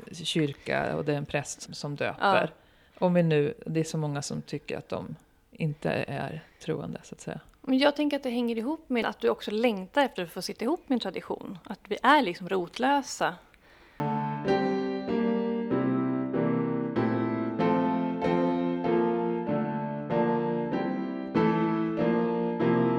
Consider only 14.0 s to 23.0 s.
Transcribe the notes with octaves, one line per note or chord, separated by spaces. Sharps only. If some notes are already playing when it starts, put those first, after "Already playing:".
Already playing: D3 A3 D4 A4
G3 C4 G4
G3 A#3 D4
C3 G3 C4 E4
C3 E3 A#3 D4
A#2 A3 C4 E4 G4
F3 A3 C4 F4 A4
F3 C4 F4 A4
F3 A#3 F4 A4
D3 A3 D4
D3 F3 A#3 D4 A4
G3 C4 E4 G4
E3 A3 E4 A4
F3 A#3 D4
C3 F3 A#3 E4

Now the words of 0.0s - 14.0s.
kyrka och det är en präst som, som döper. Om vi nu, det är så många som tycker att de inte är troende, så att säga. Men jag tänker att det hänger ihop med att du också längtar efter att få sitta ihop med en tradition. Att vi är liksom rotlösa.